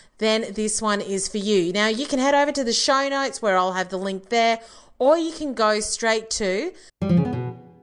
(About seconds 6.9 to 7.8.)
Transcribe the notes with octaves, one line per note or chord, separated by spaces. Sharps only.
G3
F3
C#3
B3
B2